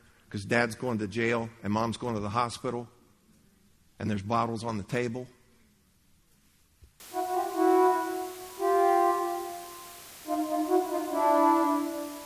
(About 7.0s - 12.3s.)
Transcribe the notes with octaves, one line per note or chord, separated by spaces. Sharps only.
E4 F#4
F#4
F4 G4
E4 F#4
F4 G4
D#4 F4
D#4 F4
E4 F#4
D#4 F4
D4 E4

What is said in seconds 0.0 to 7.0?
because dad's going to jail and mom's going to the hospital and there's bottles on the table.